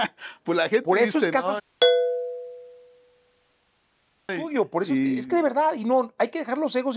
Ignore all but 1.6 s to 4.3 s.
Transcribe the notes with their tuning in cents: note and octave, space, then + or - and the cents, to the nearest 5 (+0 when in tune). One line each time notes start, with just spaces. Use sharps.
B4 +0 E5 +45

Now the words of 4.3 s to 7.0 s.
Estudio, por eso y- es que de verdad, y no, hay que dejar los egos